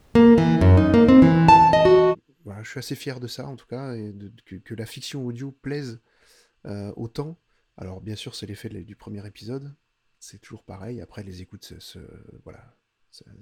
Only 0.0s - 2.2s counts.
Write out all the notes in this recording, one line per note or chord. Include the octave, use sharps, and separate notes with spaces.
A#3
E3
F#2
D#4
A#3
C4
E3
A5
D#5
F#4